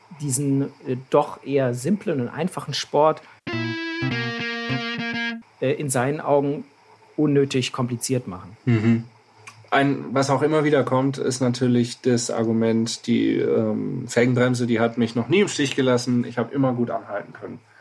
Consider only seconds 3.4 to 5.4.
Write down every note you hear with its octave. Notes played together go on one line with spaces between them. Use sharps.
F4
A#2 E4
C3
B2 A#3
A#3
C3
A#3
A#3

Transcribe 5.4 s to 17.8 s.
äh, in seinen Augen unnötig kompliziert machen. Mhm. Ein, was auch immer wieder kommt, ist natürlich das Argument, die ähm, Felgenbremse, die hat mich noch nie im Stich gelassen. Ich habe immer gut anhalten können.